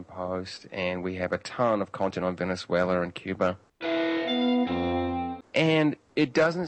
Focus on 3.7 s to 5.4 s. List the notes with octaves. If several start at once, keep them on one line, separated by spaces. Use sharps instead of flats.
E4 B4 E5 F5
B3 F5
F2 C4